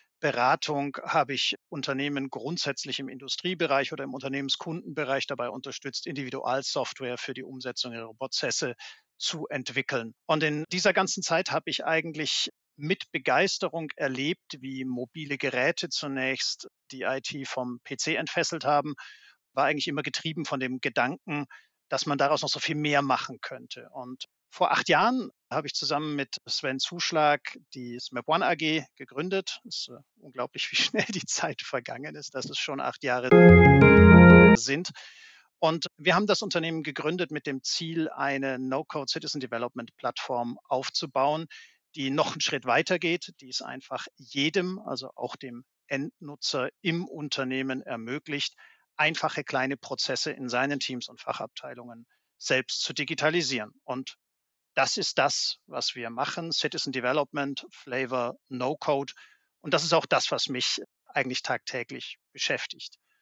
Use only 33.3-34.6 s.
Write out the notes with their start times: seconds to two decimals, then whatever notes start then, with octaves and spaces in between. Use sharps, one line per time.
33.31 F3 G#4
33.49 F2
33.65 C#3
33.81 G#3 A#4
33.97 F2
34.14 F3
34.30 G#3